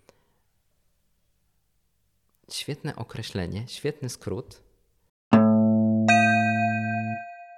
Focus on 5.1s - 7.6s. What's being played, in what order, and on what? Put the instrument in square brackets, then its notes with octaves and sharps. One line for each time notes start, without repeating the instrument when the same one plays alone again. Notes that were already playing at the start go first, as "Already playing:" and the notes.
[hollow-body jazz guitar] A2
[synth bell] F5 G6 D#7